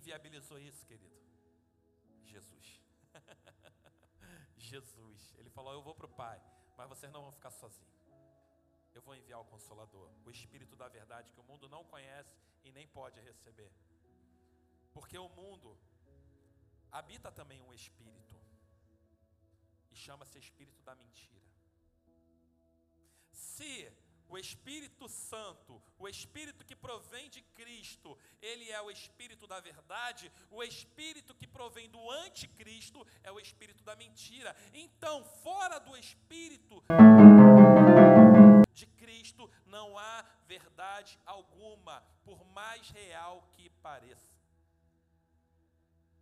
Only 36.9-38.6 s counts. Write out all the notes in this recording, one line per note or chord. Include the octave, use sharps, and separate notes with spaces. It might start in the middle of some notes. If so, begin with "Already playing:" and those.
Already playing: E3
A2 E4
E3 G#3 D#4
C3
E3 G3
C3 D#4
F4
E3 G3 E4
A2
E3 G#3